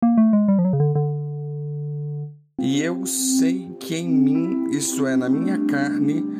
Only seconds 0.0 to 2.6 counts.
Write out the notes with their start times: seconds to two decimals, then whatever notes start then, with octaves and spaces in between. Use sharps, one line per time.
0.02 A#3
0.18 A3
0.33 G#3
0.48 G3
0.59 F3
0.65 F#3
0.73 C#3
0.80 D3
0.95 D3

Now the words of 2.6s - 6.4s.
E eu sei que em mim, isto é, na minha carne,